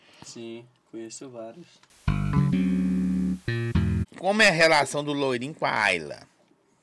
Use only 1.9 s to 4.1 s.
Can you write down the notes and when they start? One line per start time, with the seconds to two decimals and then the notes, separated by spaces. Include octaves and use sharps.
2.07 G1
2.36 D2 C#3 F#3
2.52 D2 F#3 C4 C#4
3.48 A#2
3.74 E2 G#2 B2